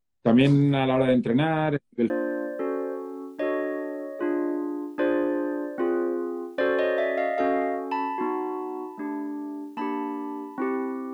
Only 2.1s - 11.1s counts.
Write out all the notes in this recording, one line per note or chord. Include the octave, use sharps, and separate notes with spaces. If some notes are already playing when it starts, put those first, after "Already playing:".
Already playing: A#3 D4 F4 C5 D5
C#4 F#4 A4
D4 F#4 A4 C#5 D#5
D4 F4 G#4
D4 F4 G#4 C5 D5
C4 F4 G#4
C#4 F#4 A4 C5 D5
C#5 D#5
D5 E5
D#5 F5
C#4 F#4 A4 D#5 F5
A5 B5
B3 D#4 F#4
A3 D4 G4
A#3 D4 G4 A5 B5
C4 E4 G4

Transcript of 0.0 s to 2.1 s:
también a la hora de entrenar, el